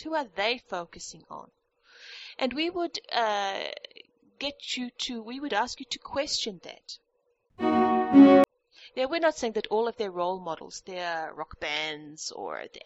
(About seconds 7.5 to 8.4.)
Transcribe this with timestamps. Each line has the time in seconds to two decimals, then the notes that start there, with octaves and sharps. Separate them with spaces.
7.59 A#3 D#4 F#4
8.12 G#3 C#4 F#4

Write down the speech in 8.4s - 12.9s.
Now, we're not saying that all of their role models, their rock bands or the